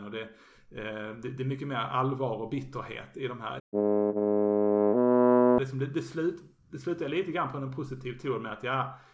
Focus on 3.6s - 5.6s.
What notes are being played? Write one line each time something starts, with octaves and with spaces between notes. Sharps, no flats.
G#2
G#2
B2